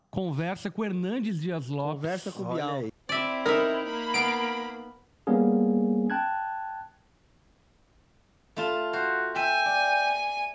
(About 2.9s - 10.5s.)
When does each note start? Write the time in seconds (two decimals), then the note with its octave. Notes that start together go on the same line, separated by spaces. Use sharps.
3.09 C4 E4 D5 E5
3.46 D#4 A#4 E5
3.85 A#3 B5
4.14 B3 F5 D7
5.27 G3 A#3 B3 C#4 G#4
6.10 G5 A5 F#6 G#6
8.56 A3 F4 A5
8.93 F#4 C5
9.36 E5 G5 G#5
9.66 D5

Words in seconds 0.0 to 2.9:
Conversa com Hernandes Dias Lopes. Conversa com o Bial.